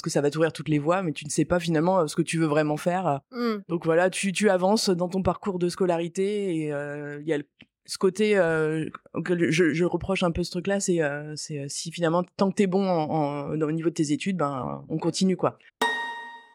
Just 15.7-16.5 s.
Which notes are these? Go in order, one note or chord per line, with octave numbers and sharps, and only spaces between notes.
A#5